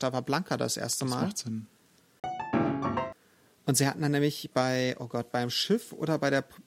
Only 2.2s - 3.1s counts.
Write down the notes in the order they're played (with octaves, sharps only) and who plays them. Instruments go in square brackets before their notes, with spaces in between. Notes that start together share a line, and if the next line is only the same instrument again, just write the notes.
[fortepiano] F#5
A5
B1 A2 D3 E3 G#3 B3
C#3
G#1 D#2 C#6 D6
C5 E5 A#5 C6